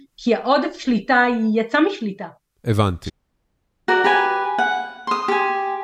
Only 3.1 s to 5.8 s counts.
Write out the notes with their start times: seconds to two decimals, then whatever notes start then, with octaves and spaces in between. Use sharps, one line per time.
3.88 F#4 A#4 D5
4.04 G4 B4 G#5
4.58 F#5
5.07 C6 D#6
5.28 G4 G#5